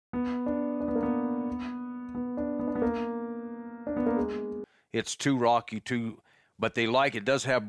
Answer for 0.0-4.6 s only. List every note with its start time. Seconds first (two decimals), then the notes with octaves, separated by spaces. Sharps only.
0.13 B3
0.46 D4
0.80 D4
0.88 B3
0.95 A#3
1.03 B3
2.15 B3
2.37 D4
2.59 B3
2.68 D4
2.75 B3
2.82 A#3
3.87 D4
3.97 B3
4.06 A#3
4.17 G#3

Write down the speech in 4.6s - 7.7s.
it's too rocky, too. But they like it does have